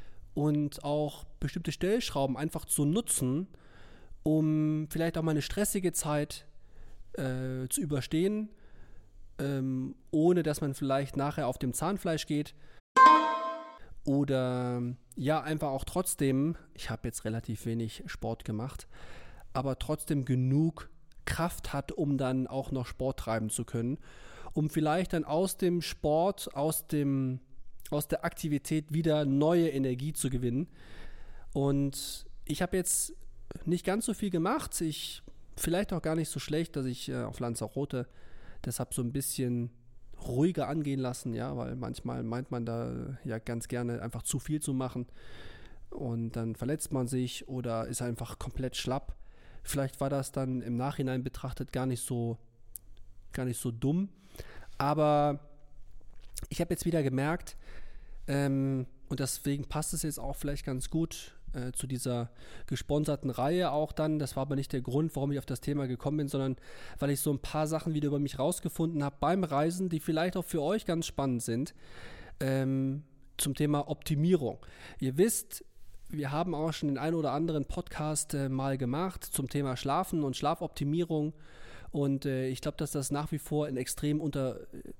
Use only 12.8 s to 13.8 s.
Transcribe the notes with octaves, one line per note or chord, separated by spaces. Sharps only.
C5
D#4
E5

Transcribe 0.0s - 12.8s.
und auch bestimmte Stellschrauben einfach zu nutzen, um vielleicht auch mal eine stressige Zeit äh, zu überstehen, ähm, ohne dass man vielleicht nachher auf dem Zahnfleisch geht